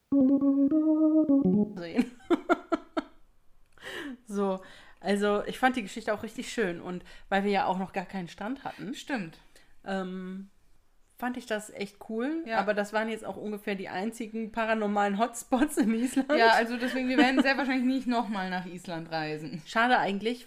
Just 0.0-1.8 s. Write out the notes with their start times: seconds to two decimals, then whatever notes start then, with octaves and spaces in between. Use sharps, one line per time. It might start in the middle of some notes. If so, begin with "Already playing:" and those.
0.12 C#4
0.21 C4
0.29 C#4
0.41 C#4
0.71 D#4
1.29 C#4
1.45 F#3
1.53 G#3